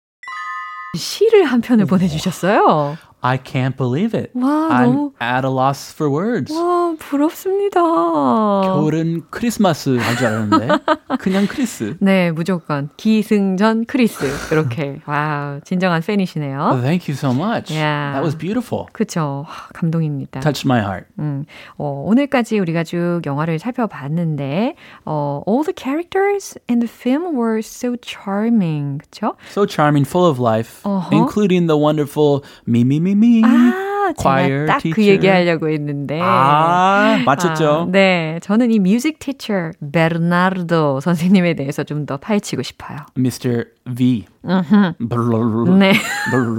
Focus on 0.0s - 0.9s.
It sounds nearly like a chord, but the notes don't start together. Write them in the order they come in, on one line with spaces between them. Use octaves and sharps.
B6 C6 D#6 A6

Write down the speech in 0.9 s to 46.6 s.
시를 한 편을 보내주셨어요. I can't believe it. 와, I'm 너무, at a loss for words. 와, 부럽습니다. 겨울은 크리스마스 할줄 알았는데 그냥 크리스. 네, 무조건. 기승전 크리스. 이렇게. 와우, 진정한 팬이시네요. Oh, thank you so much. Yeah. That was beautiful. 그쵸. 와, 감동입니다. Touched my heart. 음, 어, 오늘까지 우리가 쭉 영화를 살펴봤는데, 어, all the characters in the film were so charming. 그쵸? So charming, full of life, Uh-huh. including the wonderful me, Me. 아, 제가 딱 그. 얘기하려고 했는데. 아, 맞췄죠? 아, 네. 저는 이 music teacher, 베르나르도 선생님에 대해서 좀더 파헤치고 싶어요. Mr. V. 네.